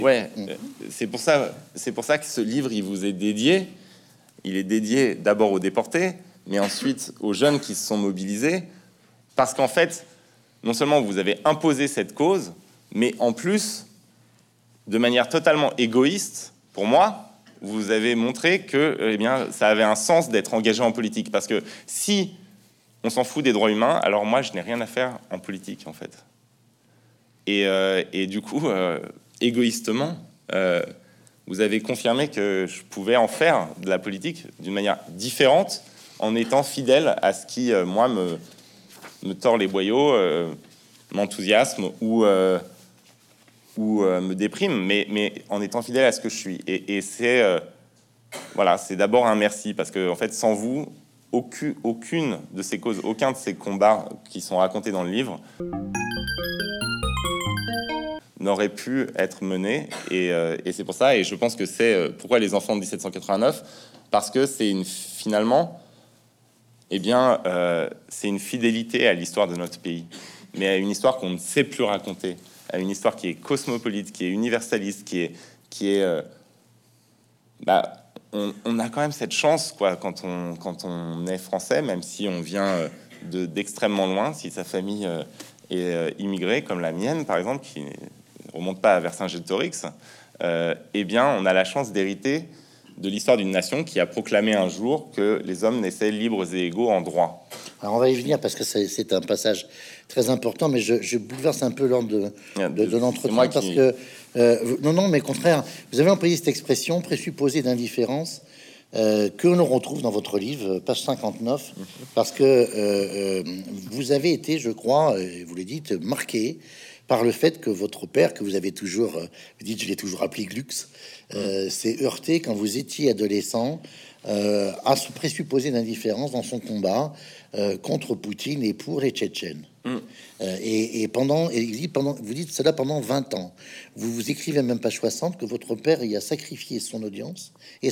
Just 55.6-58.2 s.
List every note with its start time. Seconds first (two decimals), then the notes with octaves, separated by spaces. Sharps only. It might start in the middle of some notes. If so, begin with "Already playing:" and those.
Already playing: F3
55.73 G2
55.95 A#2 G#5
56.11 G6
56.17 C2
56.27 G6
56.38 F3
56.43 G#6
56.59 G#3 G6
56.81 A#2 F6
57.03 C2 D#6
57.17 C6
57.24 F3 C#6
57.40 C6
57.46 G#2
57.57 G6
57.68 A#3
57.73 G6
57.89 D#4